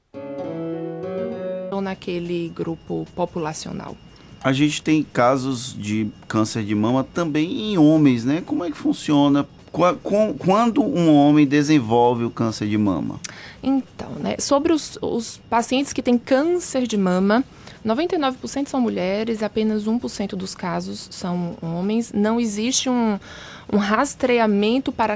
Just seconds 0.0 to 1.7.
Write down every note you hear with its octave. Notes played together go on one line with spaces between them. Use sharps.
C#3 D4
F#3
E3 E4
F#4
F#3 G4
A#3
F#3 F#4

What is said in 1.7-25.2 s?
ou naquele grupo populacional. A gente tem casos de câncer de mama também em homens, né? Como é que funciona? Quando um homem desenvolve o câncer de mama? Então, né, sobre os, os pacientes que têm câncer de mama, 99% são mulheres, apenas 1% dos casos são homens. Não existe um, um rastreamento para